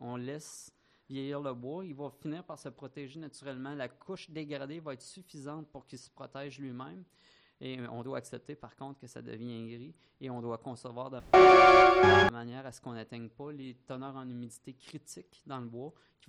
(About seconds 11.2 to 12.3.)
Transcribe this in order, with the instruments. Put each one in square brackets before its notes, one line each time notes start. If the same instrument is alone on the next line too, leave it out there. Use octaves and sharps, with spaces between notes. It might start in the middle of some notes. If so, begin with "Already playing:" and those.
[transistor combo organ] F4 C#5 D5 [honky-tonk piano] F#4
[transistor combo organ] G2 G#5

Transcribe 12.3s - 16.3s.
manière à ce qu'on n'atteigne pas les teneurs en humidité critiques dans le bois qui